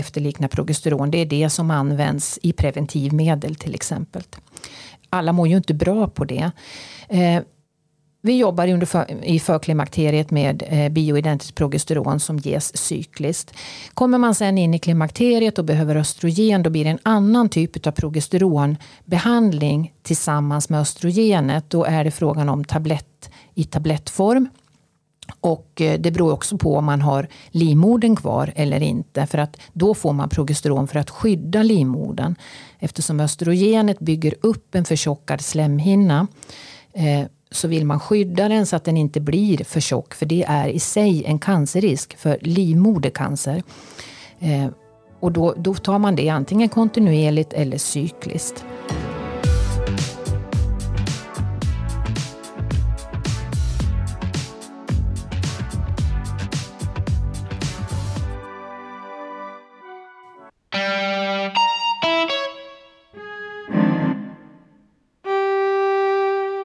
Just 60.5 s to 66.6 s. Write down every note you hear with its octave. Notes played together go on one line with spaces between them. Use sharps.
G3
A#5
E4
C#5
G#4
D3 D#3 F3 G#3 C4 D4
G4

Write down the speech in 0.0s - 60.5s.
efterlikna progesteron. Det är det som används i preventivmedel till exempel. Alla mår ju inte bra på det. Vi jobbar under för, i förklimakteriet med eh, bioidentiskt progesteron som ges cykliskt. Kommer man sen in i klimakteriet och behöver östrogen då blir det en annan typ av progesteronbehandling tillsammans med östrogenet. Då är det frågan om tablett i tablettform. Och eh, det beror också på om man har livmodern kvar eller inte. För att då får man progesteron för att skydda livmodern. Eftersom östrogenet bygger upp en förtjockad slemhinna eh, så vill man skydda den så att den inte blir för tjock. För det är i sig en cancerrisk för livmodercancer. Eh, och då, då tar man det antingen kontinuerligt eller cykliskt.